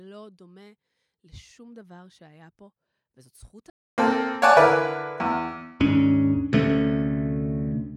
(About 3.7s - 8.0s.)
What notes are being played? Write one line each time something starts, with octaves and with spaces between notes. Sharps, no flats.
A#3 C4 A4
C#5 D5 F#5 G#5 A5 D6
D3 E4 A#4 B4
E2
D#2 G#2 C#4 D4
D2 C3 A3 C#4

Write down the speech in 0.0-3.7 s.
לא דומה לשום דבר שהיה פה, וזאת זכות